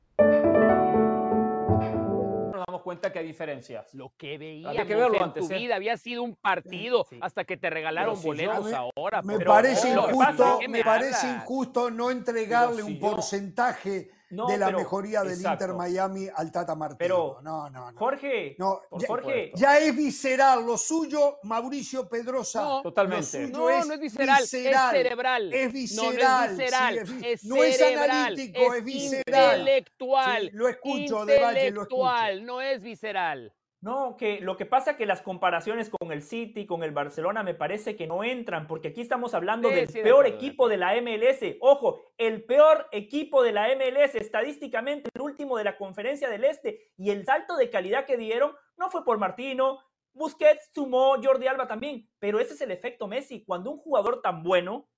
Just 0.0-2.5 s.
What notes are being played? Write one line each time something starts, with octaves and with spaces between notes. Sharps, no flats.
A3 D4 D5
E4 E5
A3 D5
E5
F#4 F#5
A3
A3
A2 E4 E5
E4 E5
G3
A4
B4
A4